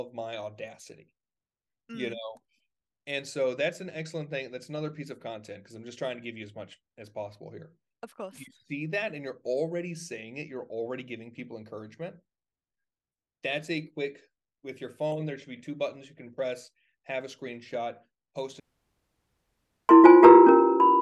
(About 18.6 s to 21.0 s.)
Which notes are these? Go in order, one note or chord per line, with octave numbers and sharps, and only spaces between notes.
E4 A#4 C6
F4 C5 G#5
F4 G4 A#4 B4 A#5 E6
C#4 A#4
B5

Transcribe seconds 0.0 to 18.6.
of my audacity. Mm. You know, and so that's an excellent thing. That's another piece of content because I'm just trying to give you as much as possible here. Of course. You see that and you're already saying it, you're already giving people encouragement. That's a quick with your phone. There should be two buttons you can press, have a screenshot, post